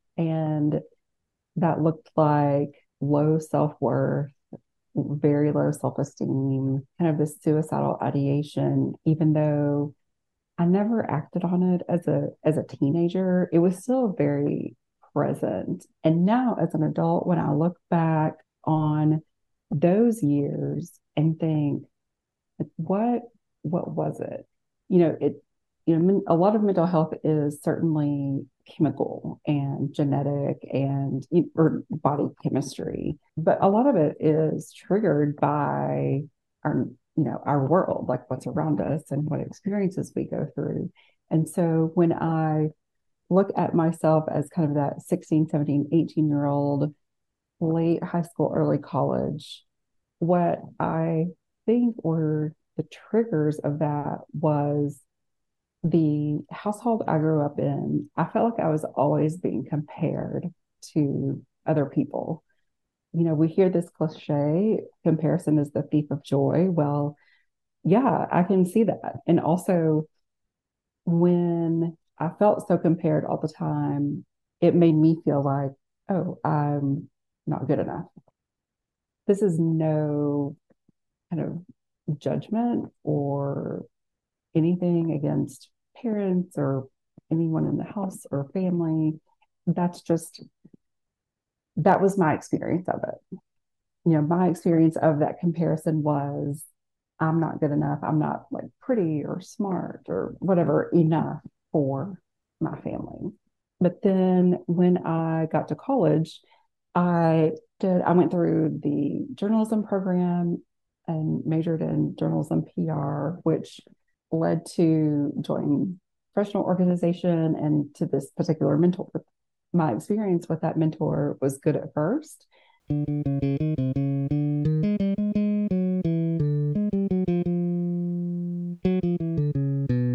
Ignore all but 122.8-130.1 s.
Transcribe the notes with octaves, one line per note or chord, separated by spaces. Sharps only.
D3
D3
C#3
C#3
D#3
C3
C#3
D3
D#3
G#3
G3
G#3
G#3
F#3
E3
D3
G#3
G3
F#3
F3
F3
F#3
F3
E3
D3
C#3
B2